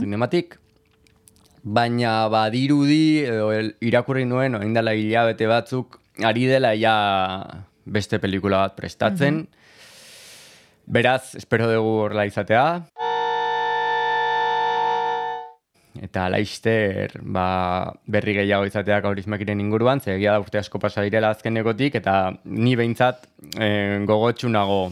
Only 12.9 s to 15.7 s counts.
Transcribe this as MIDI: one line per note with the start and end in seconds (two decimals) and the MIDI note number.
12.99 15.50 70
12.99 15.50 78
12.99 15.50 81